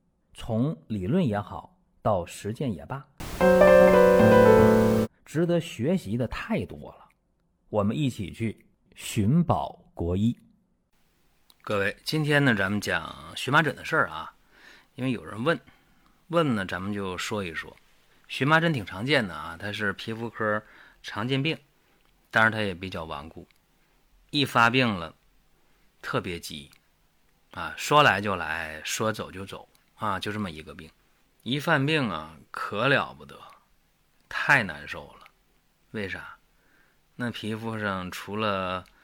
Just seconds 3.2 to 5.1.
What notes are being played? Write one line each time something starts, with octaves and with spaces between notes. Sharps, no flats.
F#3 C5
D5
C5
F#3
C5
B4
A2 C5
B4
A4
A2 B4